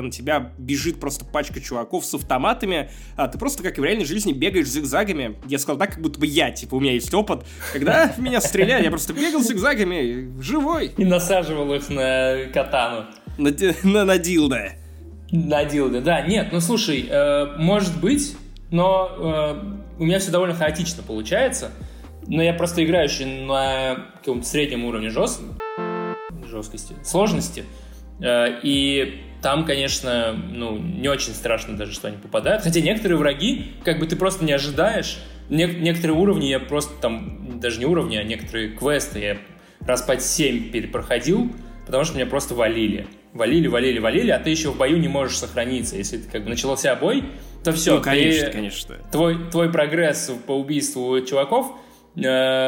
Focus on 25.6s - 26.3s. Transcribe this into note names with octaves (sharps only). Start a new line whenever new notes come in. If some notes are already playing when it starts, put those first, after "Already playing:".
Already playing: A4
F3 A3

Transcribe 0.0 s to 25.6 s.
на тебя бежит просто пачка чуваков с автоматами, а ты просто, как и в реальной жизни, бегаешь зигзагами. Я сказал так, как будто бы я, типа, у меня есть опыт. Когда в меня стреляли, я просто бегал зигзагами, живой, И насаживал их на катану. на, на, на дилдо. На дилды, да. Нет, ну слушай, э, может быть, но э, у меня все довольно хаотично получается. Но я просто играющий на каком-то среднем уровне жест...